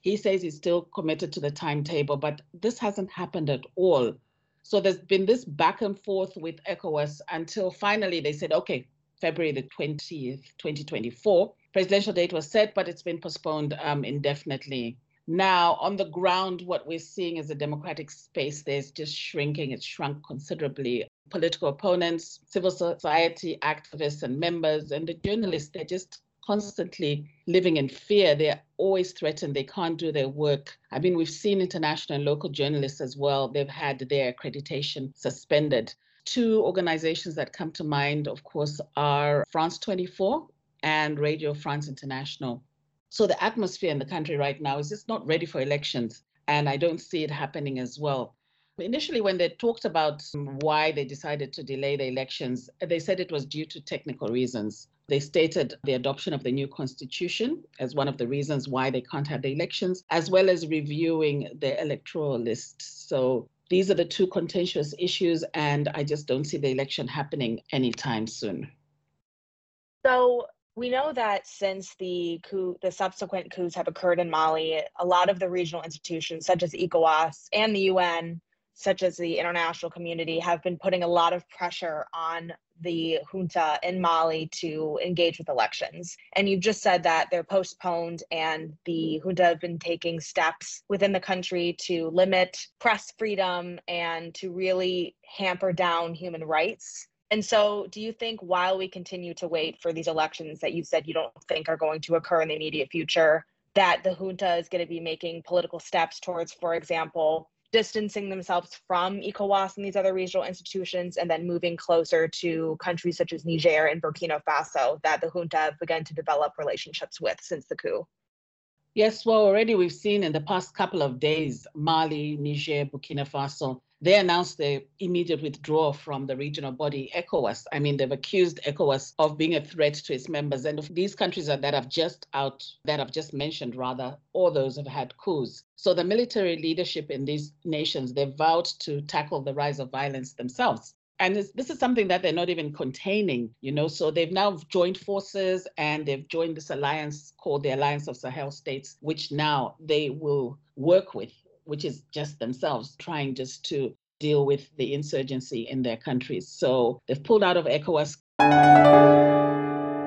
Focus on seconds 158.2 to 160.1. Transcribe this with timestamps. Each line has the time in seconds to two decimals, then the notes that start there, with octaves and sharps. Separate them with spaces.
158.39 D3 G#5
158.51 F#5
158.58 D3
158.63 F#5
158.75 D3 E5
158.84 D5
158.93 D3 G#4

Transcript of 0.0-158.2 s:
He says he's still committed to the timetable, but this hasn't happened at all. So there's been this back and forth with ECOWAS until finally they said, okay, February the 20th, 2024. Presidential date was set, but it's been postponed um, indefinitely. Now, on the ground, what we're seeing is the democratic space there's just shrinking. It's shrunk considerably. Political opponents, civil society activists, and members, and the journalists, they're just constantly living in fear. They're always threatened. They can't do their work. I mean, we've seen international and local journalists as well. They've had their accreditation suspended. Two organizations that come to mind, of course, are France 24 and Radio France International. So the atmosphere in the country right now is just not ready for elections. And I don't see it happening as well. Initially, when they talked about why they decided to delay the elections, they said it was due to technical reasons. They stated the adoption of the new constitution as one of the reasons why they can't have the elections, as well as reviewing the electoral list. So these are the two contentious issues, and I just don't see the election happening anytime soon. So we know that since the coup, the subsequent coups have occurred in Mali, a lot of the regional institutions, such as ECOWAS and the UN, such as the international community, have been putting a lot of pressure on the junta in Mali to engage with elections. And you've just said that they're postponed, and the junta have been taking steps within the country to limit press freedom and to really hamper down human rights. And so, do you think while we continue to wait for these elections that you said you don't think are going to occur in the immediate future, that the junta is going to be making political steps towards, for example, distancing themselves from ECOWAS and these other regional institutions, and then moving closer to countries such as Niger and Burkina Faso that the junta have begun to develop relationships with since the coup. Yes, well, already we've seen in the past couple of days Mali, Niger, Burkina Faso they announced their immediate withdrawal from the regional body, ECOWAS. I mean, they've accused ECOWAS of being a threat to its members. And these countries that have just out, that I've just mentioned, rather, all those have had coups. So the military leadership in these nations, they've vowed to tackle the rise of violence themselves. And this is something that they're not even containing, you know. So they've now joined forces and they've joined this alliance called the Alliance of Sahel States, which now they will work with which is just themselves trying just to deal with the insurgency in their countries. So they've pulled out of ECOWAS.